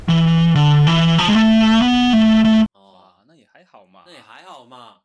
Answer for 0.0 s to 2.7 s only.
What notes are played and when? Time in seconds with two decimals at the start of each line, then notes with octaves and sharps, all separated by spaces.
0.08 E3
0.55 D3
0.87 E3
1.18 F3
1.28 G#3
1.35 A3
1.82 B3
2.13 A3
2.45 A3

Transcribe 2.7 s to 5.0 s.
哦，那也还好嘛，那也还好嘛。